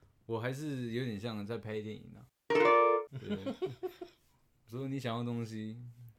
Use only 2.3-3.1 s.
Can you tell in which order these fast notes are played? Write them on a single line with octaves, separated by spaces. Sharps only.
A#4 A4 F4 D5